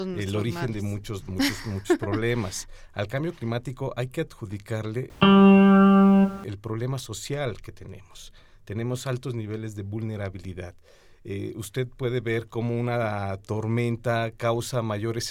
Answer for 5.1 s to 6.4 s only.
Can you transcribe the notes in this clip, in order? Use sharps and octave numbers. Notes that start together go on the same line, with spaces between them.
G3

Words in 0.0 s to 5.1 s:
el origen de muchos muchos muchos problemas. Al cambio climático hay que adjudicarle